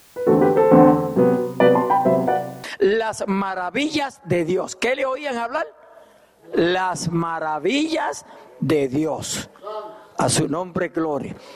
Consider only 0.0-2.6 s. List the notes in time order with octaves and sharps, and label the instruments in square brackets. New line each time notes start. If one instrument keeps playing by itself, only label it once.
[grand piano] B4
E2 D3 A3 C4 F#4 A4
G4 B4
A4 C5
E2 D3 A3 C4
C3 F#3 B3
C3 F#3 B3 B4 D5
A5 C6
G5 B5
C3 F#3 B3 C5 E5
D5 F#5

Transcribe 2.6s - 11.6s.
las maravillas de Dios. ¿Qué le oían hablar? Las maravillas de Dios. A su nombre, gloria.